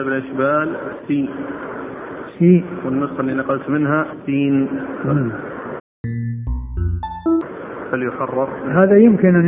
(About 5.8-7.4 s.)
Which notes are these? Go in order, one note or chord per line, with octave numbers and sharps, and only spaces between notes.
A#2
B1
F2
A5
E4